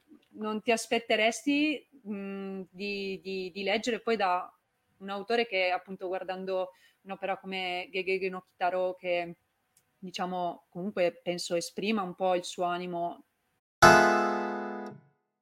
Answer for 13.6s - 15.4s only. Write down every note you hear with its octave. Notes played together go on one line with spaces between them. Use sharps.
G#3 B3 F4 A4 B4 E5